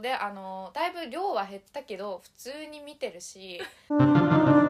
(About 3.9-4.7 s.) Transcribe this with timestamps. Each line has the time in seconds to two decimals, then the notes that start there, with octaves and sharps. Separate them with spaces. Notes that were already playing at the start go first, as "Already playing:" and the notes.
Already playing: D4
3.99 C3
4.15 D3 F3
4.30 D3 F3 D#4
4.46 C3 D4